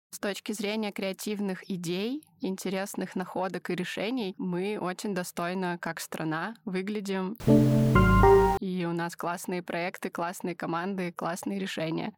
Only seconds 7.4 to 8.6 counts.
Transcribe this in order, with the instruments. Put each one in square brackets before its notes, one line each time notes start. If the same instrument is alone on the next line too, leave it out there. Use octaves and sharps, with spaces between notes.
[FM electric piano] C3 A3 D4
G#1 F#3 C6 F6
G4 A#5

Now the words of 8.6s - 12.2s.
и у нас классные проекты, классные команды, классные решения.